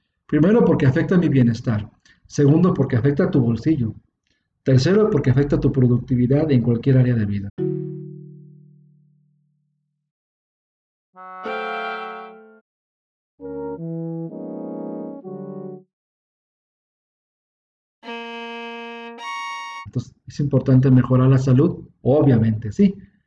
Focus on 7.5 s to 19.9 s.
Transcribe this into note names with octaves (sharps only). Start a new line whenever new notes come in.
D3 F#3 E4 F#4
F#3
A3 C5 E5 F5 G5 F6
D2 C#4 A#4
E3
F3 G#3 A#3 B3 C#4 D#4
D3 F#3 G3 F#4
A#3
A#5 C#6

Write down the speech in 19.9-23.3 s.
Entonces, ¿es importante mejorar la salud? Obviamente, sí.